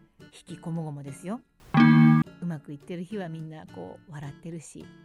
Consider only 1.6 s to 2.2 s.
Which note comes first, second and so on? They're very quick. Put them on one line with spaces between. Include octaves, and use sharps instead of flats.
D#3 A#3 D#4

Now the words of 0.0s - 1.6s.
引きこもごもですよ。